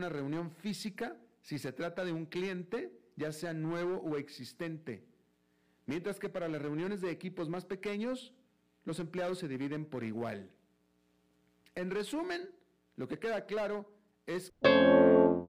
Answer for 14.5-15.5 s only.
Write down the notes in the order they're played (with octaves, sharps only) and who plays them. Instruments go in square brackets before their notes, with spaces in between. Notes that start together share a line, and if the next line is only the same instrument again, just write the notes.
[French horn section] F2 A3 C#4 [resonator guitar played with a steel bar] C5 C#5